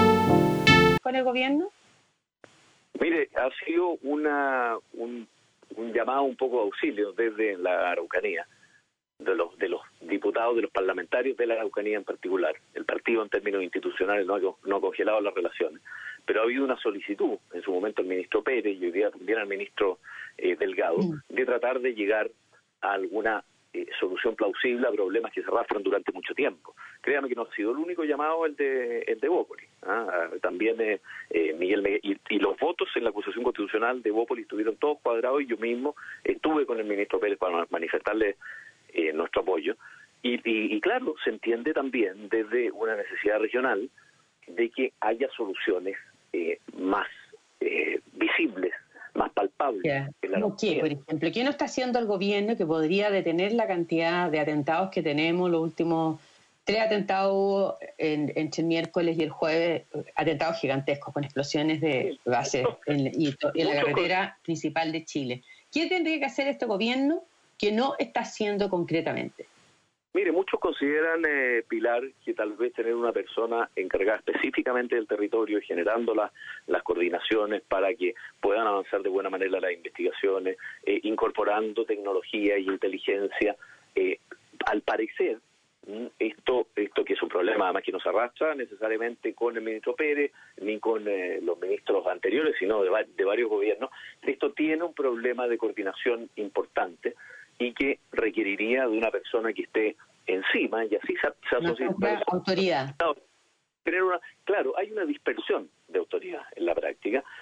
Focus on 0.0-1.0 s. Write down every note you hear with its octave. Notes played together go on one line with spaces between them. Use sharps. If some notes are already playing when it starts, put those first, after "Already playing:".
Already playing: G2 F#3 A#3 A4
C3 D#3 G3 C4 F4
D2 C3 F3 A4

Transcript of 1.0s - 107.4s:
con el gobierno? Mire, ha sido una, un un llamado un poco de auxilio desde la Araucanía, de los, de los diputados, de los parlamentarios de la Araucanía en particular. El partido en términos institucionales no ha, no ha congelado las relaciones, pero ha habido una solicitud, en su momento el ministro Pérez y hoy día también al ministro eh, Delgado, mm. de tratar de llegar a alguna eh, solución plausible a problemas que se arrastran durante mucho tiempo. Créame que no ha sido el único llamado el de el de Bópoli. ¿ah? También eh, eh Miguel y, los votos en la acusación constitucional de Bópoli estuvieron todos cuadrados y yo mismo estuve con el ministro Pérez para manifestarle eh, nuestro apoyo. Y, y, claro, se entiende también desde una necesidad regional de que haya soluciones más visibles más palpable. qué, por ejemplo? ¿Qué no está haciendo el gobierno que podría detener la cantidad de atentados que tenemos los últimos tres atentados en, entre el miércoles y el jueves, atentados gigantescos con explosiones de base en, en la carretera principal de Chile. ¿Qué tendría que hacer este gobierno que no está haciendo concretamente? Mire, muchos consideran, eh, Pilar, que tal vez tener una persona encargada específicamente del territorio y generando las coordinaciones para que puedan avanzar de buena manera las investigaciones, eh, incorporando tecnología y inteligencia, eh, al parecer, esto, esto que es un problema además que no se arrastra necesariamente con el ministro Pérez ni con los ministros anteriores, sino de, de varios gobiernos, esto tiene un problema de coordinación importante y que requeriría de una persona que esté encima y así se, asocia. autoridad. claro, hay una dispersión de autoridad en la práctica